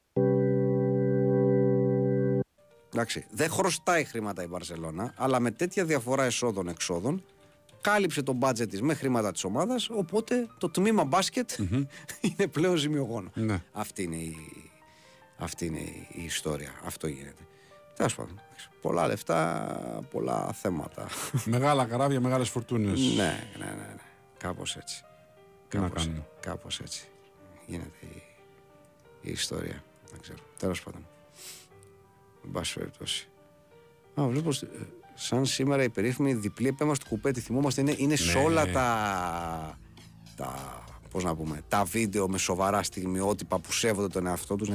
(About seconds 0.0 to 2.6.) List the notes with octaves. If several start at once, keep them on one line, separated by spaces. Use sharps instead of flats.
C3 G3 C#4 G4 B4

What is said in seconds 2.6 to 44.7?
Εντάξει, δεν χρωστάει χρήματα η Μπαρσελόνα, αλλά με τέτοια διαφορά εσόδων-εξόδων κάλυψε το μπάτζετ της με χρήματα της ομάδας, οπότε το τμήμα μπάσκετ είναι πλέον ζημιογόνο. Ναι. Αυτή είναι η, αυτή είναι η ιστορία. Αυτό γίνεται. Τέλος πάντων. Πολλά λεφτά, πολλά θέματα. Μεγάλα καράβια, μεγάλες φορτούνες. ναι, ναι, ναι, ναι. Κάπως έτσι. Τι να Κάπως, κάνουμε; κάπως έτσι γίνεται η, η ιστορία. Δεν ξέρω. Τέλος πάντων. Εν πάση περιπτώσει. Α, βλέπω ε, σαν σήμερα η περίφημη διπλή επέμβαση του κουπέ. Τη θυμόμαστε. Είναι, είναι σε Ναι. όλα τα, τα, πώς να πούμε, τα βίντεο με σοβαρά στιγμιότυπα που σέβονται τον εαυτό τους να